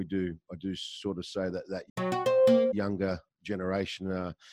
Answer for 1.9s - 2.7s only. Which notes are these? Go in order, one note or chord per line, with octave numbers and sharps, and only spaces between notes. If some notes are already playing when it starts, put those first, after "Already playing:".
F#3
F#4
C5
A#3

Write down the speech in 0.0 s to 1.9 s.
do. I do sort of say that that